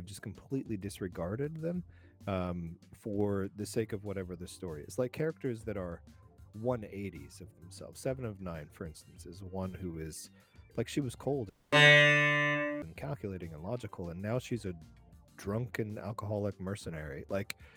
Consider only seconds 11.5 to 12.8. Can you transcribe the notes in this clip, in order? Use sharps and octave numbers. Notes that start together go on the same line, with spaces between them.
D3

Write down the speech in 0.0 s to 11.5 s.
just completely disregarded them um, for the sake of whatever the story is. Like characters that are 180s of themselves. Seven of Nine, for instance, is one who is like she was cold